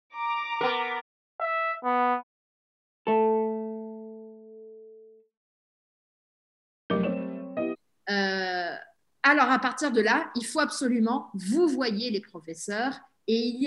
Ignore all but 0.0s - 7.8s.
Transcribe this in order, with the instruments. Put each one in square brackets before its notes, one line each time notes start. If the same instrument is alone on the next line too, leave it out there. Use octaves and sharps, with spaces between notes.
[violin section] A#5 D6
[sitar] B3 A#4
[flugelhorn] E5
B3
[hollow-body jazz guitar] A3 A4
[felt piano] F1 [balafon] F#3 A#4 [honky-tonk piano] G3 A3
[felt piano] C4 C#5 E7
[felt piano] B3 E4 G4 [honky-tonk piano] D#5